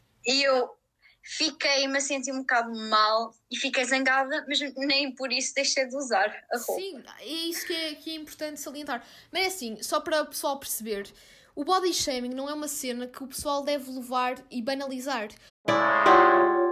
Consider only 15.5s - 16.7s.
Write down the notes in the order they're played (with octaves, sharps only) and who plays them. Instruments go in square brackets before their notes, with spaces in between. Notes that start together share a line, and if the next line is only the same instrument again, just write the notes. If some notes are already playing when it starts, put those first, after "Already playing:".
[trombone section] A2 C#3 G#3 [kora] E4 D5
[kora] E4 G4 D5 [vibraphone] F4 C#5 [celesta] F#5 C6